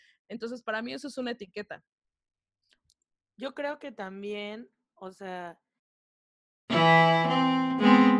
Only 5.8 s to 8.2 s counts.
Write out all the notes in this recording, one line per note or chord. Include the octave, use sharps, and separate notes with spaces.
E3 E4
C4
G#3 B3 C4